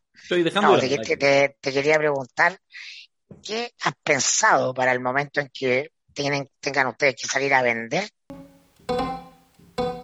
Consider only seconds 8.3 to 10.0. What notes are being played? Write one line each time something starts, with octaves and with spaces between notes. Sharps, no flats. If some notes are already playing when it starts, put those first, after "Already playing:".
Already playing: C#4
B3
C4
B3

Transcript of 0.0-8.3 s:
Estoy dejando. te, quería preguntar, ¿qué has pensado para el momento en que tienen, tengan ustedes que salir a vender